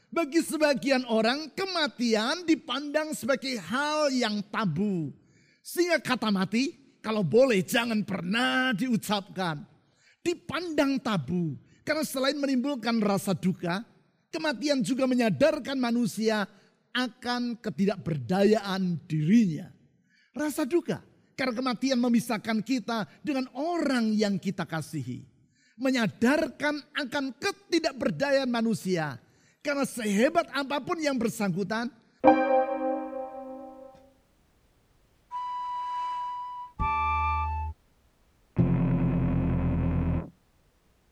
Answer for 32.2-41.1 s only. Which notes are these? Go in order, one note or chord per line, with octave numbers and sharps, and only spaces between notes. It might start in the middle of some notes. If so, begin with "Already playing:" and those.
C4 D#4 C#5 G5
B5
D#2 A5 D6
E1 E2 C3 F3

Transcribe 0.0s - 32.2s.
bagi sebagian orang kematian dipandang sebagai hal yang tabu. Sehingga kata mati kalau boleh jangan pernah diucapkan. Dipandang tabu. Karena selain menimbulkan rasa duka, kematian juga menyadarkan manusia akan ketidakberdayaan dirinya. Rasa duka karena kematian memisahkan kita dengan orang yang kita kasihi. Menyadarkan akan ketidakberdayaan manusia karena sehebat apa pun yang bersangkutan,